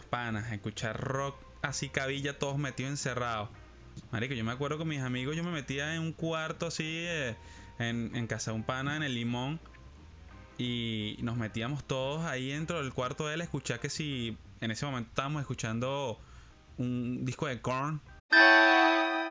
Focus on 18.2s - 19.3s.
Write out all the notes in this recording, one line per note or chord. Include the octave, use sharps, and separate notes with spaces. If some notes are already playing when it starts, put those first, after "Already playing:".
E4 C#5 F#5 G5 A5 D#6 G6 A6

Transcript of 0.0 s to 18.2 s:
panas, escuchar rock así cabilla, todos metidos encerrados. Marico, yo me acuerdo con mis amigos, yo me metía en un cuarto así, eh, en, en casa de un pana, en el limón, y nos metíamos todos ahí dentro del cuarto de él a escuchar que si en ese momento estábamos escuchando un disco de Korn